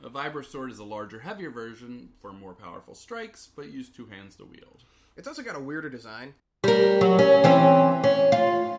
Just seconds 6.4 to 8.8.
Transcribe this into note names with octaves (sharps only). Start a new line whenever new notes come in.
G3 A#4
F#3
C#4
E3 C4 C#4
C#4
F4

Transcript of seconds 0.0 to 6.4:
A vibro sword is a larger, heavier version for more powerful strikes, but use two hands to wield. It's also got a weirder design.